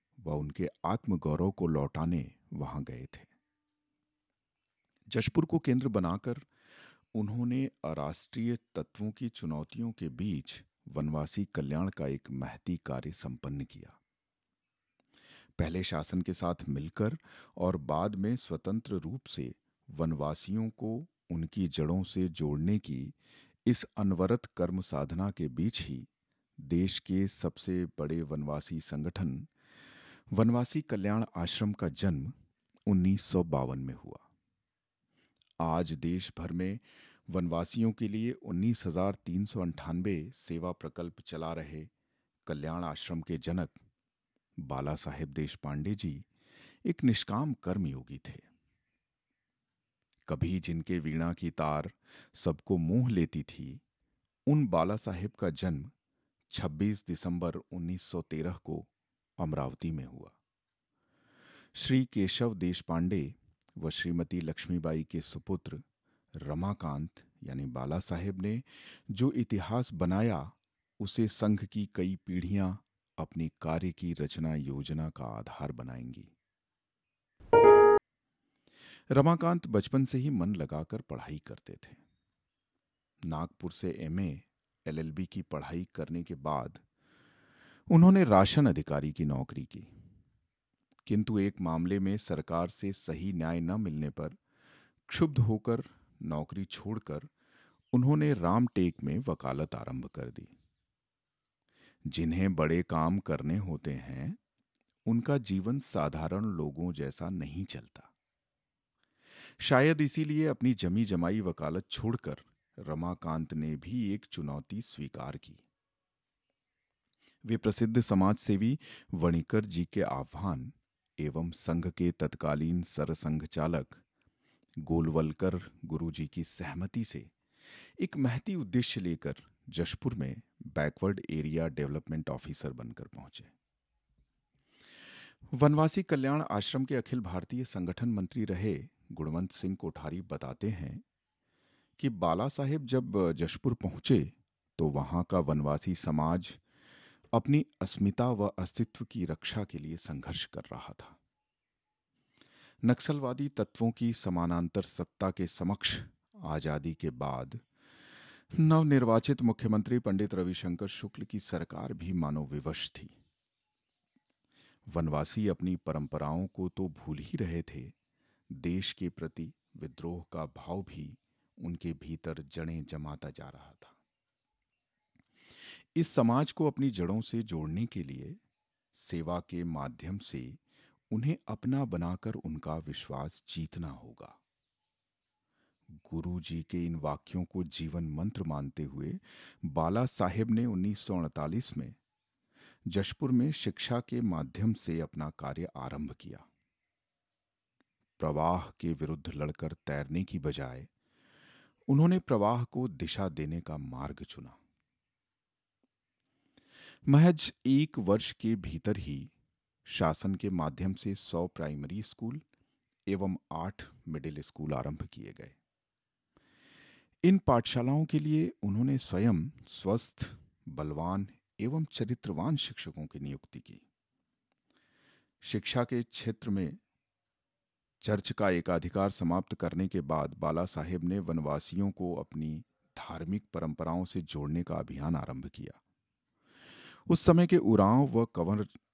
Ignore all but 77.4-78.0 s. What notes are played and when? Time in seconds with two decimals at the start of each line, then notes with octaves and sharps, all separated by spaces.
77.53 A#4
77.64 G#4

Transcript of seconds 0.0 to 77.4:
व उनके आत्मगौरव को लौटाने वहाँ गए थे। जशपुर को केंद्र बनाकर उन्होंने अराष्ट्रीय तत्वों की चुनौतियों के बीच वनवासी कल्याण का एक महती कार्य संपन्न किया। पहले शासन के साथ मिलकर और बाद में स्वतंत्र रूप से वनवासियों को उनकी जड़ों से जोड़ने की इस अनवरत कर्म साधना के बीच ही देश के सबसे बड़े वनवासी संगठन, वनवासी कल्याण आश्रम का जन्म उन्नीस सौ बावन में हुआ। आज देश भर में वनवासियों के लिए उन्नीस हज़ार तीन सौ अंठानवे सेवा प्रकल्प चला रहे कल्याण आश्रम के जनक बाला साहेब देश पांडे जी एक निष्काम कर्मयोगी थे। कभी जिनके वीणा की तार सबको मोह लेती थी, उन बाला साहेब का जन्म 26 दिसंबर 1913 को अमरावती में हुआ। श्री केशव देश पांडे व श्रीमती लक्ष्मीबाई के सुपुत्र रमाकांत, यानी बाला साहेब ने जो इतिहास बनाया, उसे संघ की कई पीढ़ियाँ अपनी कार्य की रचना योजना का आधार बनाएँगी।